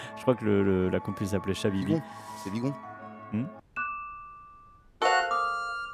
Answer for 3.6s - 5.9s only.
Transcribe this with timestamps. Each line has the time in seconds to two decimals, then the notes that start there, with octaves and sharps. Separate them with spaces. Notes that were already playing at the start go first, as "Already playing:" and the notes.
3.76 D6 F#6 E7
5.02 F#4 A4 A#4 C5 F5 F#6
5.31 D6 D#6 F6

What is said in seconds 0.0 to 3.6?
Je crois que le, le- la compile s'appelait Chabibi. C'est Vigon. Hmm